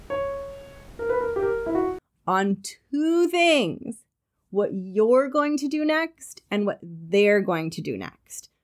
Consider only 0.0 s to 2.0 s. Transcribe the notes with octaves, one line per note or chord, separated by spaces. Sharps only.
C#5
A#4
B4
A#4
G4
A#4
E4
F#4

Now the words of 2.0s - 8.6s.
on two things what you're going to do next and what they're going to do next.